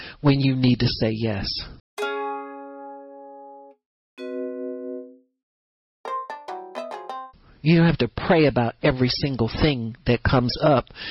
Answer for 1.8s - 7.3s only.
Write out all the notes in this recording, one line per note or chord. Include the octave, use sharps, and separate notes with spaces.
C#4 G#4
C4 F#4 B4 D#5
A#4 C5
D4
E3 F#3 G3
B3 D#5 E5
F3 F#3 G#4
C4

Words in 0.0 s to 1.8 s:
when you need to say yes.